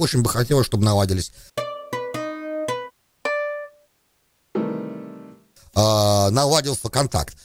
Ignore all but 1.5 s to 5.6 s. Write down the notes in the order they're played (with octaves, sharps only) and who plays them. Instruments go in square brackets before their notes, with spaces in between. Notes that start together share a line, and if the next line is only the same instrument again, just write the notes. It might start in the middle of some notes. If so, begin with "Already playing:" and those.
[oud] D5
B4
D#4
B4
[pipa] D5
[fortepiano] C3 D#3 E3 G3 A3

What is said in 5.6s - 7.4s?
э, наладился контакт.